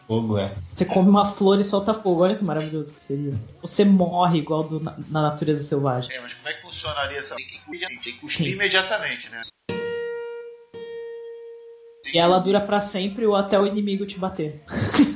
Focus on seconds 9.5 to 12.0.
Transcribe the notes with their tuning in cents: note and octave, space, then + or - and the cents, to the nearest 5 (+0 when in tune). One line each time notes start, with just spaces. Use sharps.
A#4 +20
A#4 -5